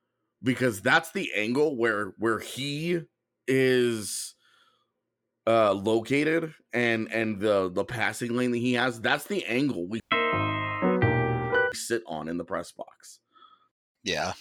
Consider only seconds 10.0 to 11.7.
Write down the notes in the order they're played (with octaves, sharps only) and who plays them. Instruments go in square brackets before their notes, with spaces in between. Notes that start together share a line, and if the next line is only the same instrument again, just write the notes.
[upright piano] A#3 [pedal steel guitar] D#4 C5 E5
[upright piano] G#1
F#3 B3
[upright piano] E1 B1 A#2 [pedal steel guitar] G4
[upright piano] A#4 B4 F#6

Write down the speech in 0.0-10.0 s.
because that's the angle where where he is uh located and and the the passing lane that he has that's the angle we